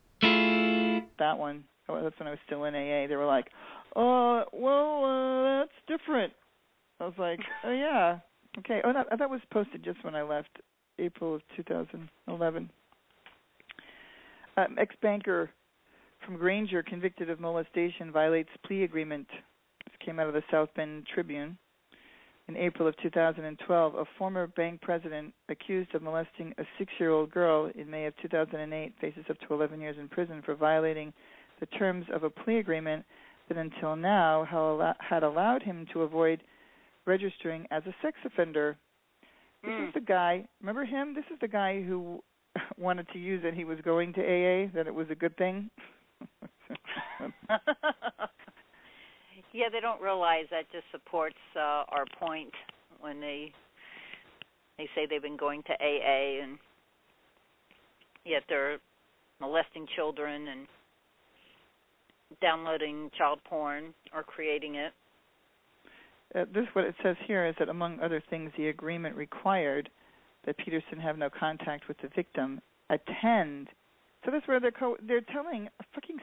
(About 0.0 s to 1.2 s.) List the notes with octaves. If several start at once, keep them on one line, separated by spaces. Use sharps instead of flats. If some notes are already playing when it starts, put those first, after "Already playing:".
A3 E4 F4 G#4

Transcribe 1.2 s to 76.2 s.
that one. Oh, that's when I was still in AA. They were like, "Uh, well, uh, that's different." I was like, "Oh yeah, okay." Oh, that that was posted just when I left, April of 2011 uh, ex-banker from Granger convicted of molestation violates plea agreement. This came out of the South Bend Tribune. In April of 2012, a former bank president accused of molesting a six-year-old girl in May of 2008 faces up to 11 years in prison for violating the terms of a plea agreement that until now had allowed him to avoid registering as a sex offender. This mm. is the guy, remember him? This is the guy who wanted to use it, he was going to AA, that it was a good thing? yeah, they don't realize that just supports uh, our point when they they say they've been going to AA and yet they're molesting children and downloading child porn or creating it. Uh, this what it says here is that among other things the agreement required that Peterson have no contact with the victim, attend. So that's where they're co- they're telling a fucking